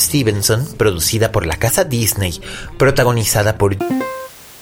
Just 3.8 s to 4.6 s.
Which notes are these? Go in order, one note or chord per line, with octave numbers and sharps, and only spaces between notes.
F4
C4
C5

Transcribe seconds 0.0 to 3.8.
Stevenson, producida por la casa Disney, protagonizada por